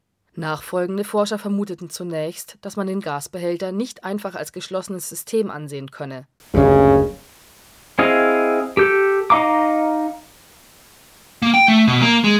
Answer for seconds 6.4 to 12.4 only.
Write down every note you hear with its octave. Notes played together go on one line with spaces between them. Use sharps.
F#1 D2 G2 C#3
C4 E4 G#4 D#5 F5
G4 A4 G6
D#4 D#5 F5 A#5 D6
A#3
G5
A3
B2
A#3
G#3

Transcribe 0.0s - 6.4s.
Nachfolgende Forscher vermuteten zunächst, dass man den Gasbehälter nicht einfach als geschlossenes System ansehen könne